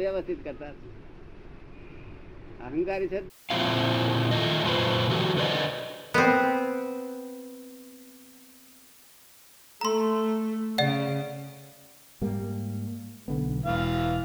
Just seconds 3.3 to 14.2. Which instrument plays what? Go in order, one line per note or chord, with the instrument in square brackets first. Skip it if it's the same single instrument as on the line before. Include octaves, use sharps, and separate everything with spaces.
[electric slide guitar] A#2 F3 B3 C4 E4 F5
D#3 A3 F4 D#5
F#2 A#2 F4 B4 C5
E3 F#3 A3 F#4 G4
D3 B4 D5 D#5
[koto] B3 C4
[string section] A3 [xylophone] A#5 C6
[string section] C#3 [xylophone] D5 F#5
[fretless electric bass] G#2 G3 A#3
B1 D3 B3
[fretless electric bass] E1 [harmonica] E3 F5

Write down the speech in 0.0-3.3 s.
વ્યવસ્થિત કરતા છે. અહંકારી છે,